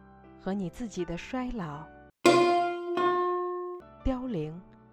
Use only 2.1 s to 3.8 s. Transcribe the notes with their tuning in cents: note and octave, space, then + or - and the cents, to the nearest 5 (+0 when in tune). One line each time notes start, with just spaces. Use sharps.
F4 +0
F4 +40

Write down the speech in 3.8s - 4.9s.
凋零